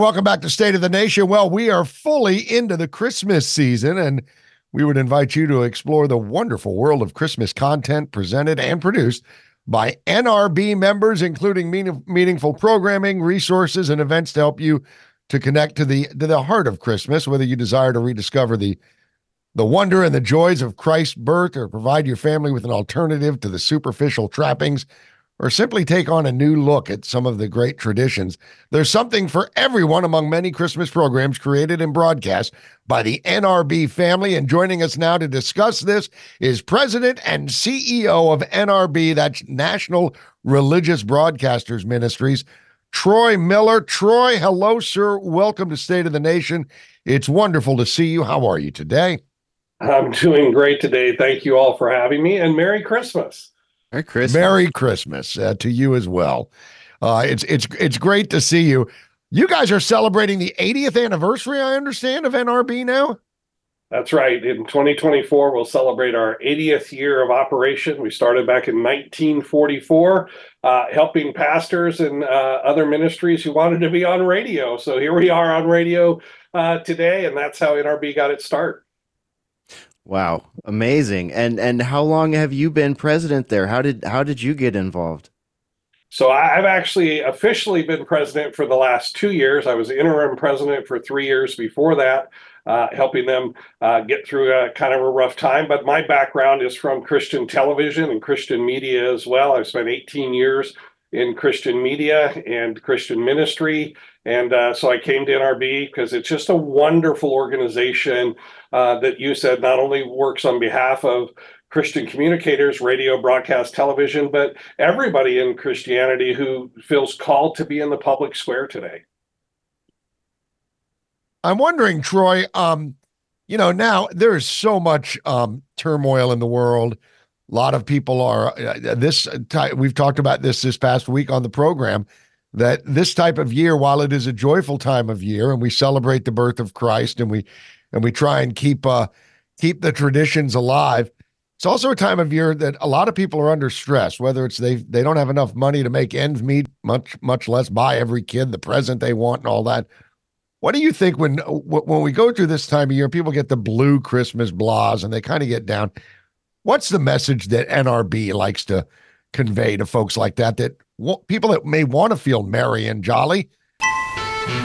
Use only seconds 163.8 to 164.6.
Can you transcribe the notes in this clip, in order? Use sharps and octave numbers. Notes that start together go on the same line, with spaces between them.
A5 C6 B6
A4
B2